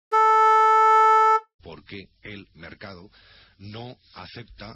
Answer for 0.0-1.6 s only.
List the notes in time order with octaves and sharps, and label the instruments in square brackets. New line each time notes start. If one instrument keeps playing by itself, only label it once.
[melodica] A4